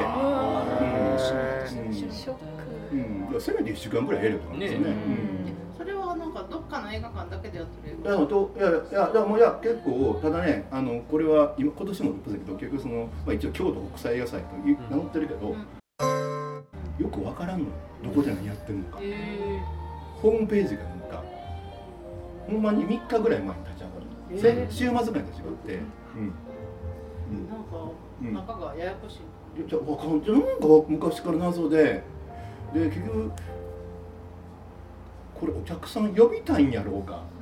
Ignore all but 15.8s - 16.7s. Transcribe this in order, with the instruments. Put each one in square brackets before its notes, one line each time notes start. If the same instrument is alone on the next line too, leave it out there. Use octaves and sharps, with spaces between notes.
[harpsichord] D3 C4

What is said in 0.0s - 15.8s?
ああ。ショック。うん。いやせめて一週間ぐらいやればね。ね。それはなんかどっかの映画館だけでやってる。いやといやいやもういや結構ただねあのこれは今今年も言ったけど結局そのまあ一応京都国際映画祭と名乗ってるけど、